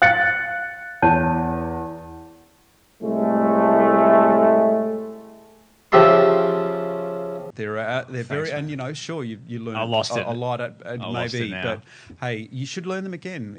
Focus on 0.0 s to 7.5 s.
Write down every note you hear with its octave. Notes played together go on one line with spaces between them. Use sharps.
F5 F#6 A6 C#7
E2 C#5 A5
C2 A2 G#3 A3
C#3 F3 G4 E5 A5 C6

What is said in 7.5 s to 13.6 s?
They're uh, they're very and you know sure you you learn I lost a, it. a lot at, at I lost maybe, but hey, you should learn them again.